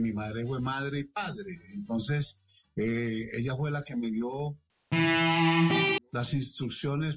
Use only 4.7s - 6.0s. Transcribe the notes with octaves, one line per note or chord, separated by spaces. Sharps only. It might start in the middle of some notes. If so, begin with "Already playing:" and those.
E3
G4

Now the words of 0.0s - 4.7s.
mi madre fue madre y padre. Entonces, eh, ella fue la que me dio